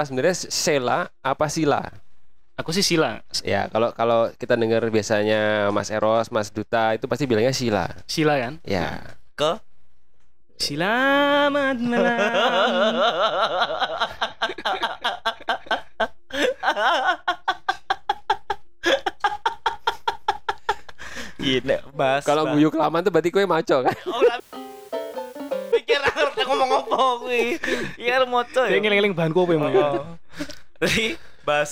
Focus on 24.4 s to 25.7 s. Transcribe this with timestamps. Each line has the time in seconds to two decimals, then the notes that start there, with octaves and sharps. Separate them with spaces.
24.53 C4 G4 G#4
24.92 D4 A4 A#4 C5 E5
25.14 B3 C5 A5
25.35 C#4 D4
25.51 G3 A#4 C5 C#5 G#5